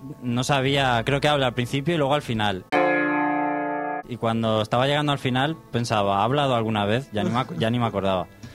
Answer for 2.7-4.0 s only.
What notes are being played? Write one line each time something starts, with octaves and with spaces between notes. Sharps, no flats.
D3 F3 G#4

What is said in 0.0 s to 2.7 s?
no sabía, creo que habla al principio y luego al final.